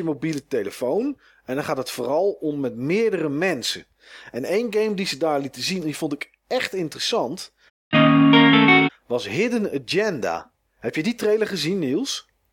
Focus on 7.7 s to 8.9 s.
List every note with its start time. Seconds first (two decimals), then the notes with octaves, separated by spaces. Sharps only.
7.93 D#3 A#3 C#4 D#4 D#5
8.33 A#3 A#4
8.53 A3 A4
8.68 F#4